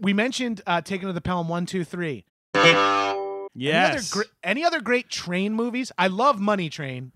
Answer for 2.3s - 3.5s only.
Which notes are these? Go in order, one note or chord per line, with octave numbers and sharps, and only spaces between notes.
G2
E3
G2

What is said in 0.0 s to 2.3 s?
We mentioned uh, taking to the Pelham one, two, three.